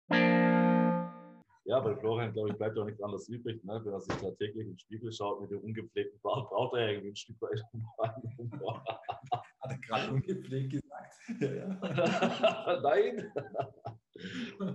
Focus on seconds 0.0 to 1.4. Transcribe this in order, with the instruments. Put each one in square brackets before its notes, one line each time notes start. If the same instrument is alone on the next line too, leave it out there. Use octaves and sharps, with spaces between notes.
[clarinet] F3 [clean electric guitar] A#3 D4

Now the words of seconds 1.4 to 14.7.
ja, bei Florian, glaube ich, bleibt auch nichts anderes übrig. Ne? Wenn er sich da täglich in den Spiegel schaut mit dem ungepflegten Bart, braucht er ja irgendwie ein Stück weit Humor. Hat er gerade ungepflegt gesagt? Nein.